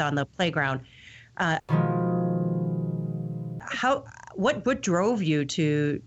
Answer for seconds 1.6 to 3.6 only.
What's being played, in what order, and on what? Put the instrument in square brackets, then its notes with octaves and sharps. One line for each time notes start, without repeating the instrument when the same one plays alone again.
[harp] B2 D#3 F3 G#3